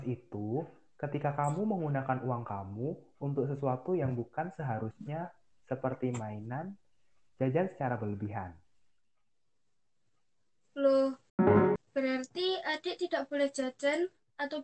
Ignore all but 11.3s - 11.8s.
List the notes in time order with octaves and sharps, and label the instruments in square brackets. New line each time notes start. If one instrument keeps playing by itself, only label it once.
[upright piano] F#3
G#2 G#3
F#3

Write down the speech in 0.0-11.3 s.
itu ketika kamu menggunakan uang kamu untuk sesuatu yang bukan seharusnya seperti mainan, jajan secara berlebihan. Loh,